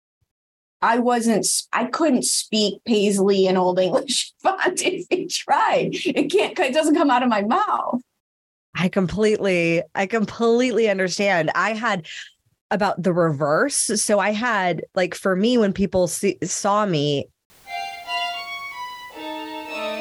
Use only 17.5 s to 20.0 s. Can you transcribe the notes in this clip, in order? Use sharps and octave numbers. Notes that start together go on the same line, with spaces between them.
F5 G5 C7
F5 B5 F6
C#6
B5
D#4 A4
A3 D4 D#4 A4 D#6 E6